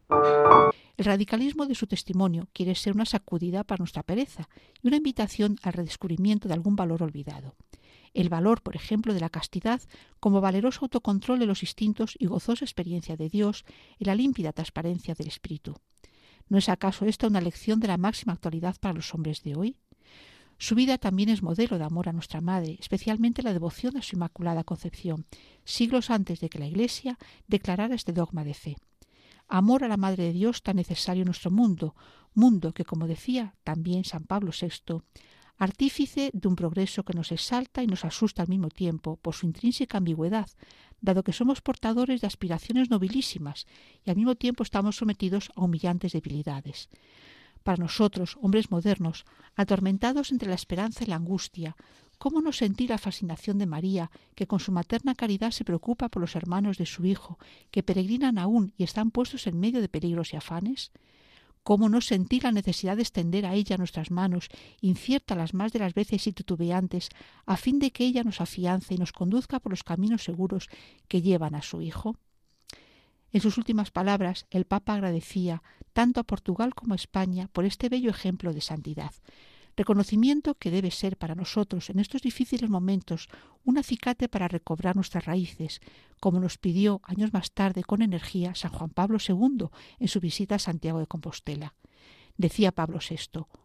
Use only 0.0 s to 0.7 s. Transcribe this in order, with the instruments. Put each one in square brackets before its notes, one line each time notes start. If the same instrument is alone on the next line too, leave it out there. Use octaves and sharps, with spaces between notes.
[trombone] D3 [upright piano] D6
[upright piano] D6
C#6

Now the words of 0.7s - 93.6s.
El radicalismo de su testimonio quiere ser una sacudida para nuestra pereza y una invitación al redescubrimiento de algún valor olvidado. El valor, por ejemplo, de la castidad como valeroso autocontrol de los instintos y gozosa experiencia de Dios en la límpida transparencia del Espíritu. ¿No es acaso esta una lección de la máxima actualidad para los hombres de hoy? Su vida también es modelo de amor a nuestra Madre, especialmente la devoción a su Inmaculada Concepción, siglos antes de que la Iglesia declarara este dogma de fe. Amor a la Madre de Dios tan necesario en nuestro mundo, mundo que, como decía también San Pablo VI, artífice de un progreso que nos exalta y nos asusta al mismo tiempo por su intrínseca ambigüedad, dado que somos portadores de aspiraciones nobilísimas y al mismo tiempo estamos sometidos a humillantes debilidades. Para nosotros, hombres modernos, atormentados entre la esperanza y la angustia, ¿cómo no sentir la fascinación de María, que con su materna caridad se preocupa por los hermanos de su Hijo, que peregrinan aún y están puestos en medio de peligros y afanes? ¿Cómo no sentir la necesidad de extender a ella nuestras manos, incierta las más de las veces y titubeantes, a fin de que ella nos afiance y nos conduzca por los caminos seguros que llevan a su Hijo? En sus últimas palabras, el Papa agradecía tanto a Portugal como a España por este bello ejemplo de santidad, reconocimiento que debe ser para nosotros en estos difíciles momentos un acicate para recobrar nuestras raíces, como nos pidió años más tarde con energía San Juan Pablo II en su visita a Santiago de Compostela. Decía Pablo VI,